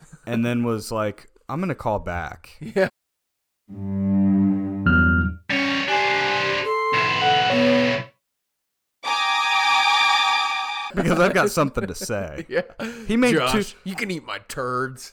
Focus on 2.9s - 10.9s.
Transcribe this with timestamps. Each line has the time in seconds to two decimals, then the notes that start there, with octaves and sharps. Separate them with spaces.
3.71 G2
4.86 E2 F#3 F6
5.50 G3 C#4 C#5
5.88 D4 G4 C5 G#5
6.64 A4 C6
6.94 B1 E4
7.22 A4 F#5
7.50 B3 C#5
9.05 G5 G#5 A#5 D6 D#6